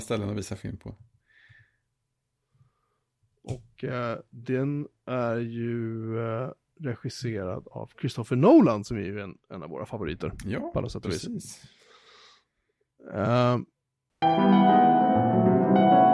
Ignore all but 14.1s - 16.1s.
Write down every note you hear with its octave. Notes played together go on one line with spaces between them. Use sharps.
E3 G5
G3 B3
E3 F#5
G#3 B3 D#4
E3
A3 C4
A#2
F#3 A3
C3
E3 G3 C4 D#4
E3 F#5
A3 C#4 E4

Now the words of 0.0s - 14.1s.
ställen att visa film på. och eh, den är ju eh, regisserad av Christopher Nolan, som är ju en, en av våra favoriter. Ja, På alla sätt och vis. precis. Eh,